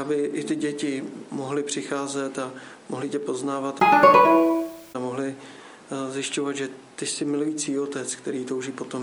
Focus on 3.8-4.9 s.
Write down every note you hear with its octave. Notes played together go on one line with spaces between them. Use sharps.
G#4
D4
C#5
B4
E4